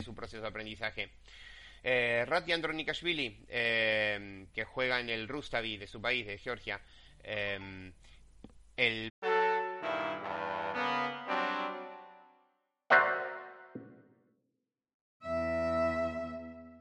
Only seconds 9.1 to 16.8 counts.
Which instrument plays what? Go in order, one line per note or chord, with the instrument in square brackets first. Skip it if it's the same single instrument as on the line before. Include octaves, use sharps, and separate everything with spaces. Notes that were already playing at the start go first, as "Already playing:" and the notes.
[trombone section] F#3 F#4 A4
G2 A#2 D#3 E4
E2 G2
C#3 A#3 B3
F#3 G3 C4 D4
[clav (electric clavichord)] F#4 A#4 C5 D5 E5 F#5
[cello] E2 E5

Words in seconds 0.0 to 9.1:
su proceso de aprendizaje. Eh, Rati Andronikashvili, eh, que juega en el Rustavi de su país, de Georgia, eh, el